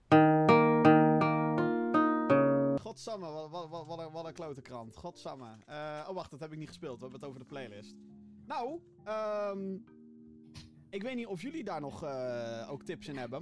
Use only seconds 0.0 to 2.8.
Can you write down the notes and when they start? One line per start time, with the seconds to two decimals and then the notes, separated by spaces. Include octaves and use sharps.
0.12 D#3
0.49 A#3
0.85 D#3
1.21 A#3
1.58 F4
1.94 D#4
2.30 C#3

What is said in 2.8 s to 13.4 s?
Godsamme, wat, wat, wat, wat, een, wat een klote krant. Godsamme. Eh, oh, wacht, dat heb ik niet gespeeld. We hebben het over de playlist. Nou, ehm ik weet niet of jullie daar nog eh, ook tips in hebben.